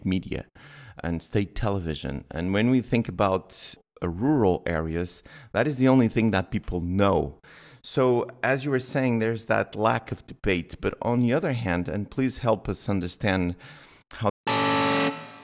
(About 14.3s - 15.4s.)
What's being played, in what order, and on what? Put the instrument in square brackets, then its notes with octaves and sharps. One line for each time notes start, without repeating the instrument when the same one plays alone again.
[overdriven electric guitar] C#4 A4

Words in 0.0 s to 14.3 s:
media and state television. And when we think about Uh, rural areas, that is the only thing that people know. So, as you were saying, there's that lack of debate. But on the other hand, and please help us understand how